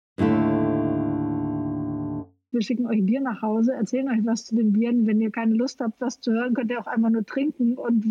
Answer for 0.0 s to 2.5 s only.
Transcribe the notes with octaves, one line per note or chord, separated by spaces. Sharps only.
D#2 A2 D3 E4 E5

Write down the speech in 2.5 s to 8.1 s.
Wir schicken euch Bier nach Hause, erzählen euch was zu den Bieren. Wenn ihr keine Lust habt, was zu hören, könnt ihr auch einfach nur trinken und